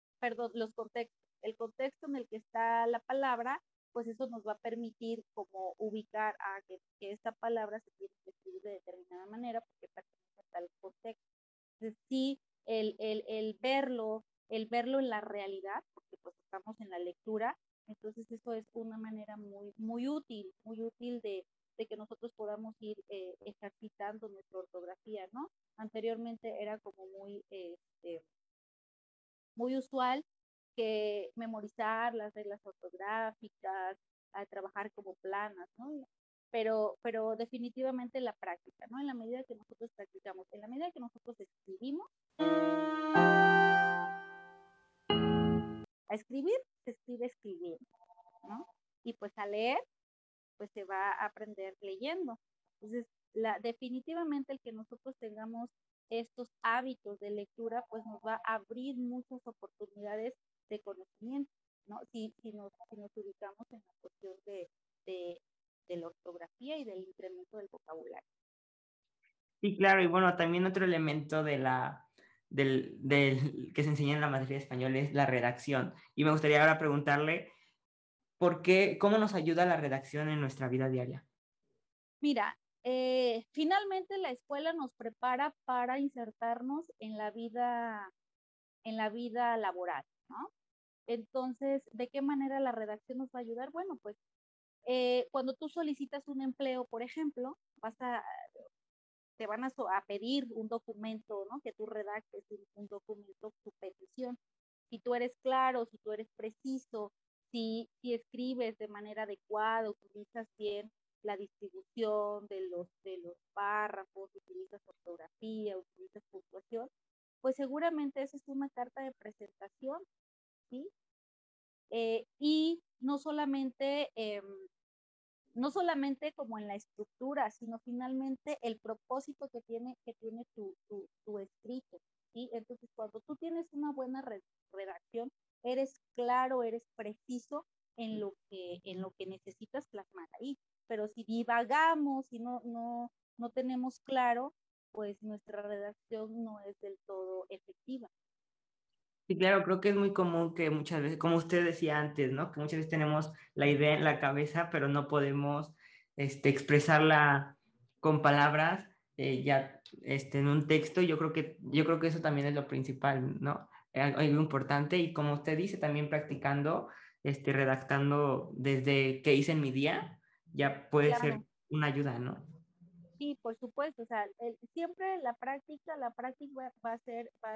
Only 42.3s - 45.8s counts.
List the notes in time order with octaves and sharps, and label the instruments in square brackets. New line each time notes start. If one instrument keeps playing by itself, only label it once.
[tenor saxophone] E3 [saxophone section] D#4
[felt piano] F3 [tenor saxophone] G4 [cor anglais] G5
[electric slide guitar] E2 A2 G#4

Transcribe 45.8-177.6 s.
a escribir se escribe escribiendo, ¿no? Y pues a leer, pues se va a aprender leyendo. Entonces, la, definitivamente el que nosotros tengamos estos hábitos de lectura, pues nos va a abrir muchas oportunidades de conocimiento, ¿no? Si, si, nos, si nos ubicamos en la cuestión de, de, de la ortografía y del incremento del vocabulario. Sí, claro, y bueno, también otro elemento de la, del, del, que se enseña en la materia de español es la redacción. Y me gustaría ahora preguntarle, ¿por qué, cómo nos ayuda la redacción en nuestra vida diaria? Mira, eh, finalmente la escuela nos prepara para insertarnos en la vida, en la vida laboral, ¿no? Entonces, ¿de qué manera la redacción nos va a ayudar? Bueno, pues eh, cuando tú solicitas un empleo, por ejemplo, vas a, te van a, pedir un documento, ¿no? Que tú redactes un, un, documento, tu petición. Si tú eres claro, si tú eres preciso, si, si escribes de manera adecuada, utilizas bien la distribución de los, de los párrafos, utilizas ortografía, utilizas puntuación, pues seguramente esa es una carta de presentación, ¿sí? Eh, y no solamente, eh, no solamente como en la estructura, sino finalmente el propósito que tiene, que tiene tu, tu, tu escrito, ¿sí? Entonces, cuando tú tienes una buena redacción, eres claro, eres preciso en lo que, en lo que necesitas plasmar ahí pero si divagamos y no, no, no tenemos claro, pues nuestra redacción no es del todo efectiva. Sí, claro, creo que es muy común que muchas veces, como usted decía antes, ¿no? Que muchas veces tenemos la idea en la cabeza, pero no podemos este, expresarla con palabras eh, ya este, en un texto. Yo creo, que, yo creo que eso también es lo principal, ¿no? Algo importante y como usted dice, también practicando, este, redactando desde qué hice en mi día, ya puede claro. ser una ayuda, ¿no? Sí, por supuesto, o sea, el, siempre la práctica, la práctica va a ser, va